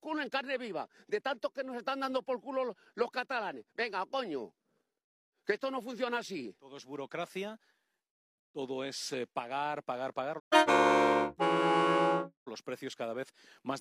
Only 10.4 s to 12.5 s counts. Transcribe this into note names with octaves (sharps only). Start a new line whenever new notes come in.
D#4 F4
D2 D4 F4 A#4 C5
E3 F3 C#4 G#4 C#5